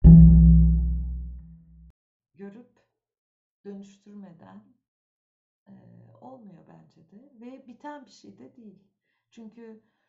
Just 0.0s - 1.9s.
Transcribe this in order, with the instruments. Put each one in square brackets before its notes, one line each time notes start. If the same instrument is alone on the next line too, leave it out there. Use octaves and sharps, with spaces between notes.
[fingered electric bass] B1 E3